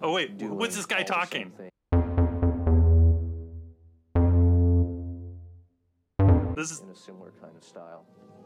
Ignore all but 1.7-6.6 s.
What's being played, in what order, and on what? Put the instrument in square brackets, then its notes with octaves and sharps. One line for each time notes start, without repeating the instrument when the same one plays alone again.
[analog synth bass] F2
F2
F2
E2
F2
G2
F2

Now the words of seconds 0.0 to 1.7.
Oh, wait, what's this guy all the same talking?